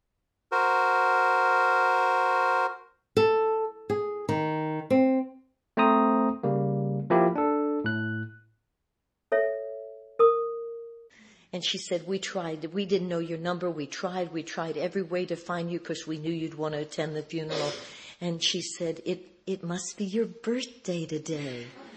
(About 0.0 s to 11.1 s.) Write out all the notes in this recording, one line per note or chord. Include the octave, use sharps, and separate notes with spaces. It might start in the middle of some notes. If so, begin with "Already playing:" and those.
F#4 A#4 C5
A4
G#4
D#3
C4
A3 C4 C5 A#5 D#6
C#3 G3 A#3
F3 A#3 E4 G4
D4 A4
A2 F#6
A4 C#5 E5
A#4 D#6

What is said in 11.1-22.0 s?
And she said, we tried, we didn't know your number. We tried, we tried every way to find you because we knew you'd want to attend the funeral. And she said, it, it must be your birthday today.